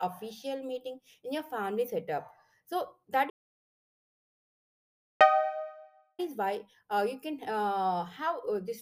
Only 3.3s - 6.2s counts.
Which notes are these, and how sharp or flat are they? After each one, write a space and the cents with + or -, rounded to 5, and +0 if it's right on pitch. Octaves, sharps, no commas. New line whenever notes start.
D#5 +0 G5 -40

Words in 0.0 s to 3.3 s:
official meeting in your family setup. So that